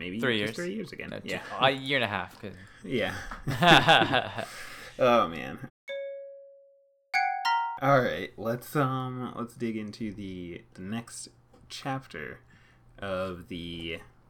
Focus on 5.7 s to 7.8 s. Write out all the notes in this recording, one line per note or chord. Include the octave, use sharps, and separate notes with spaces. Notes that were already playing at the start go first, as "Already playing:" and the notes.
C#5 C#7
F#5 G5 F#6 G#6 C7 C#7
A#5 C6 F6 A#6 B6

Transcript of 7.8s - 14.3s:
All right. Let's um let's dig into the the next chapter of the